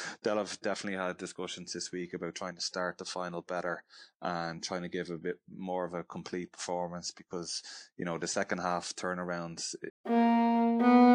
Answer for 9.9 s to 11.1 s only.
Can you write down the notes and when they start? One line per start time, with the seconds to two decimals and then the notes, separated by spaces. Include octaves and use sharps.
10.08 A#3
10.81 B3